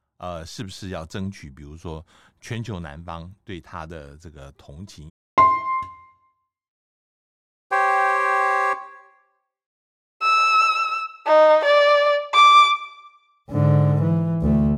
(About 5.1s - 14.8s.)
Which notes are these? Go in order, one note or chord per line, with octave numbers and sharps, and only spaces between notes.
C6
G4 C5 C#5 G5
E6
D#4
D5
D6
G#2 D3
E3
D2 A3